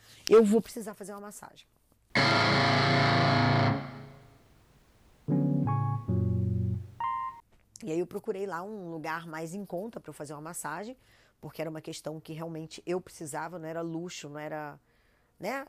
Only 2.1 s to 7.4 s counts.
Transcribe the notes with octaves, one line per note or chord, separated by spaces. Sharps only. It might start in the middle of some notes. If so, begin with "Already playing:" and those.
A2 C#3
D3 F3 F#3 B3 C#4
A2 C#3 G#5 C#6
F#2 A#2 F#3
A#5 C6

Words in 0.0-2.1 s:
Eu vou precisar fazer uma massagem.